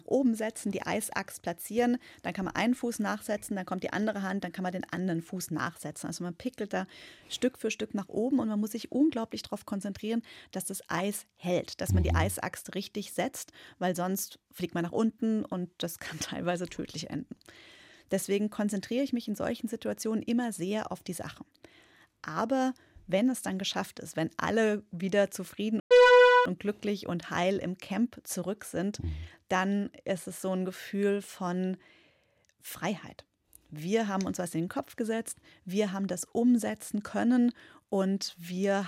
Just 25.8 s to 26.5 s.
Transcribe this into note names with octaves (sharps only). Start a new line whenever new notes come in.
B4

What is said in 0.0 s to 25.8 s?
oben setzen, die Eisachs platzieren, dann kann man einen Fuß nachsetzen, dann kommt die andere Hand, dann kann man den anderen Fuß nachsetzen. Also man pickelt da Stück für Stück nach oben und man muss sich unglaublich darauf konzentrieren, dass das Eis hält, dass man die mhm. Eisachs richtig setzt, weil sonst fliegt man nach unten und das kann teilweise tödlich enden. Deswegen konzentriere ich mich in solchen Situationen immer sehr auf die Sache. Aber wenn es dann geschafft ist, wenn alle wieder zufrieden